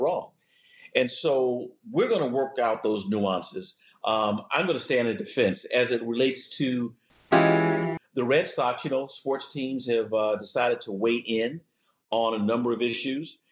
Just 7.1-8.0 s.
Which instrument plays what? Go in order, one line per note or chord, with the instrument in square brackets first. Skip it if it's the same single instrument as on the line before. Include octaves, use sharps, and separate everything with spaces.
[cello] E3 [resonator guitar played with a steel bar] G#3 C#4 [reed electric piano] F4 G4 E5